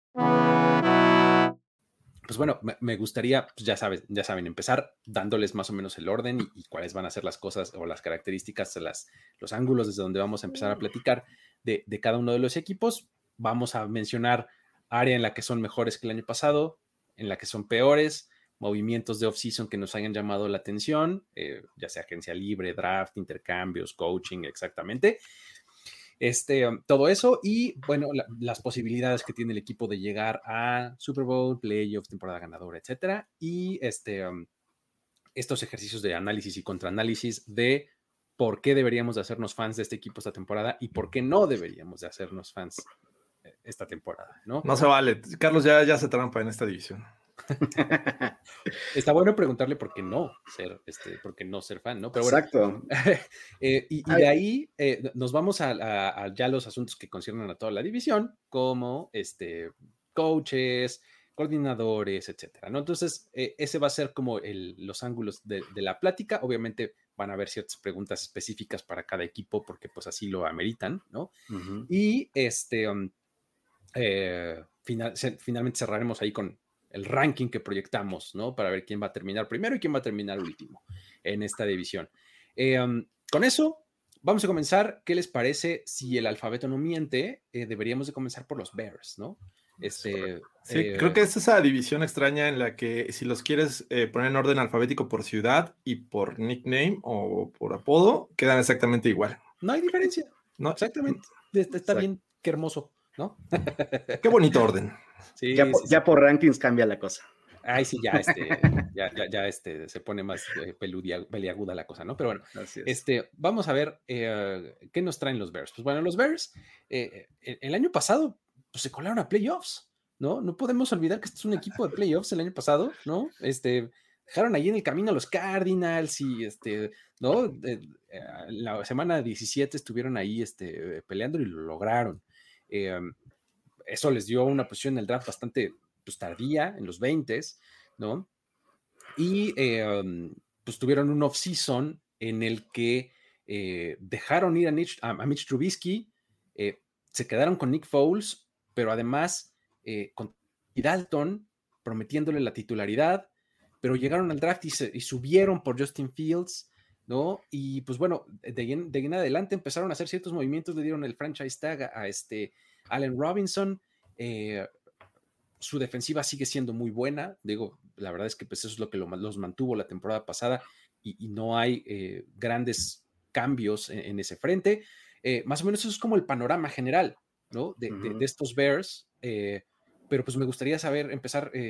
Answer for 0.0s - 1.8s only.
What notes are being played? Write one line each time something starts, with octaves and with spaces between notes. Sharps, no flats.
C#3 E3 B3
B2 F#3 B3 E4